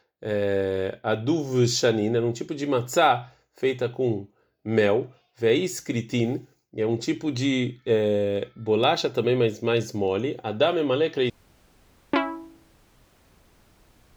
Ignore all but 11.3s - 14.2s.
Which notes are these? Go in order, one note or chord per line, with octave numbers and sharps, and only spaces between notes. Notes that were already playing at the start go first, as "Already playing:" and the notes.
C#4 E4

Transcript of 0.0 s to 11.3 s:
é, a Duvshanin, é um tipo de matzah feita com mel, Veis Kritin, é um tipo de é, bolacha também, mas mais mole, Adam Emalek